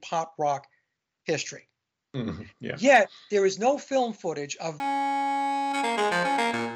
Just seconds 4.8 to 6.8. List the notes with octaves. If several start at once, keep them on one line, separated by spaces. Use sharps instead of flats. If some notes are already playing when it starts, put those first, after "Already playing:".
Already playing: C#4
C#4
A#3
G#3
F3
C#4
A#3
A#2